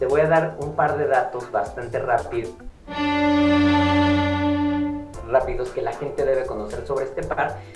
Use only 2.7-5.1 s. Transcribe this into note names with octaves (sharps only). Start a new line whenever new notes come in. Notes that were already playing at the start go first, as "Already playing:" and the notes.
F#2 F#3 D4